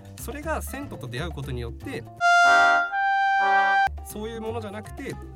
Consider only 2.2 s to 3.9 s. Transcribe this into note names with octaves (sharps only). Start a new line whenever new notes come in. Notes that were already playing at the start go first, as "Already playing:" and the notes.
Already playing: F5
C4 D#4 G4
G5
G3 C#4 G4